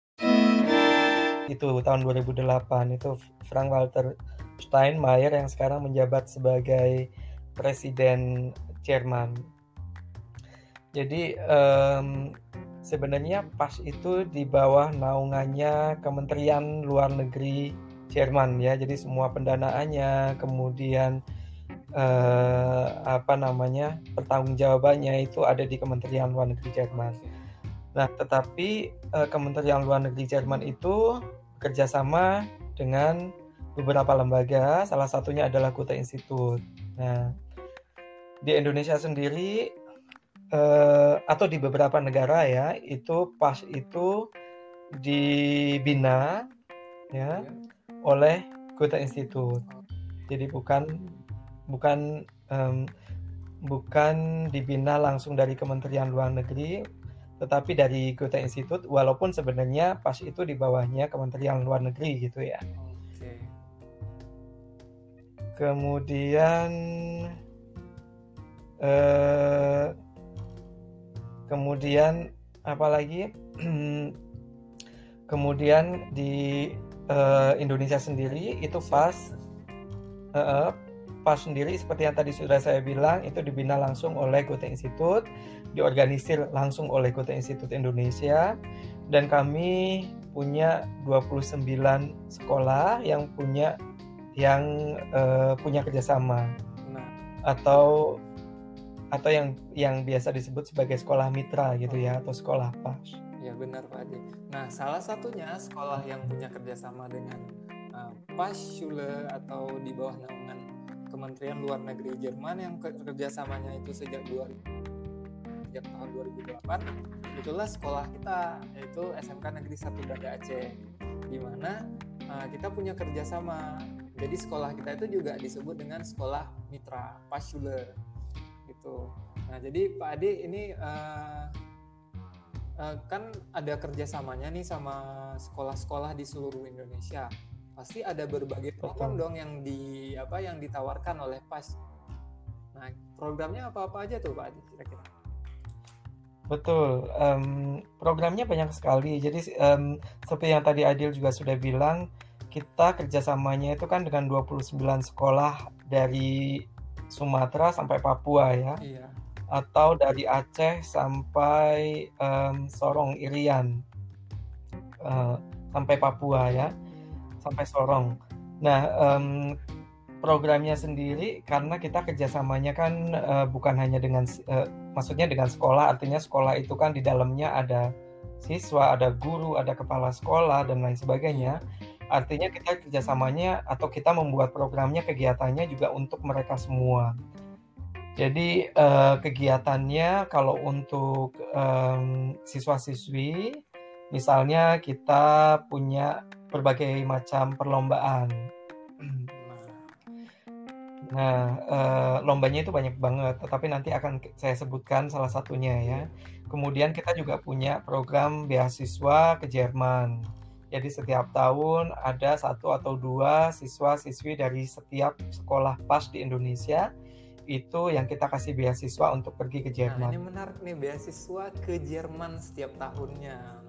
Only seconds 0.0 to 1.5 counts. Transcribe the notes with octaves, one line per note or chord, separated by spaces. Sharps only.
A3 B3 E4 D#5 E5
D4 E4 A#4 G5 A5 A6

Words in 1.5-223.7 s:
itu tahun 2008 itu Frank Walter Steinmeier yang sekarang menjabat sebagai presiden Jerman. Jadi um, sebenarnya PAS itu di bawah naungannya Kementerian Luar Negeri Jerman ya. Jadi semua pendanaannya, kemudian uh, apa namanya pertanggungjawabannya itu ada di Kementerian Luar Negeri Jerman. Nah, tetapi uh, Kementerian Luar Negeri Jerman itu kerjasama dengan beberapa lembaga, salah satunya adalah Kuta Institute. Nah, di Indonesia sendiri eh, atau di beberapa negara ya, itu PAS itu dibina ya oleh Kuta Institute. Jadi bukan bukan um, bukan dibina langsung dari Kementerian Luar Negeri, tetapi dari Goethe Institute, walaupun sebenarnya pas itu di bawahnya Kementerian Luar Negeri gitu ya. Oke. Kemudian eh, kemudian apa lagi? kemudian di eh, Indonesia sendiri itu pas eh, PAS sendiri seperti yang tadi sudah saya bilang itu dibina langsung oleh Goethe Institute, diorganisir langsung oleh Goethe Institute Indonesia dan kami punya 29 sekolah yang punya yang uh, punya kerjasama Nah, atau atau yang yang biasa disebut sebagai sekolah mitra gitu ya atau sekolah PAS. ya benar Pak Ade. Nah, salah satunya sekolah yang punya kerjasama dengan uh, PAS Schule atau di bawah naungan Kementerian Luar Negeri Jerman yang ke- kerjasamanya itu sejak 2000 sejak tahun 2008 itulah sekolah kita yaitu SMK Negeri 1 Banda Aceh di mana uh, kita punya kerjasama. Jadi sekolah kita itu juga disebut dengan sekolah mitra Pasule gitu. Nah jadi Pak Ade ini uh, uh, kan ada kerjasamanya nih sama sekolah-sekolah di seluruh Indonesia pasti ada berbagai program dong yang di apa yang ditawarkan oleh PAS. Nah, programnya apa-apa aja tuh Pak Adi kira-kira? Betul, em, programnya banyak sekali. Jadi em, seperti yang tadi Adil juga sudah bilang, kita kerjasamanya itu kan dengan 29 sekolah dari Sumatera sampai Papua ya, Iya. atau dari Aceh sampai em, Sorong Irian, Eh, sampai Papua ya, sampai Sorong. Nah, em, programnya sendiri karena kita kerjasamanya kan eh, bukan hanya dengan eh, maksudnya dengan sekolah artinya sekolah itu kan di dalamnya ada siswa ada guru ada kepala sekolah dan lain sebagainya artinya kita kerjasamanya atau kita membuat programnya kegiatannya juga untuk mereka semua jadi eh, kegiatannya kalau untuk em, siswa-siswi misalnya kita punya berbagai macam perlombaan Nah, Nah, eh, lombanya itu banyak banget, tetapi nanti akan saya sebutkan salah satunya ya. Kemudian kita juga punya program beasiswa ke Jerman. Jadi setiap tahun ada satu atau dua siswa-siswi dari setiap sekolah PAS di Indonesia itu yang kita kasih beasiswa untuk pergi ke nah, Jerman. ini menarik nih beasiswa ke Jerman setiap tahunnya.